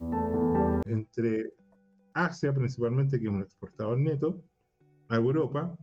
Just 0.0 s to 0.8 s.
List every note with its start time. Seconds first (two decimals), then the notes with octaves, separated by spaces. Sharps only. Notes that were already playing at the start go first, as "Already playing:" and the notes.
Already playing: E2
0.12 A3 A5
0.34 E2
0.55 G3 A5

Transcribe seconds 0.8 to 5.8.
entre Asia, principalmente, que es un exportador neto, a Europa,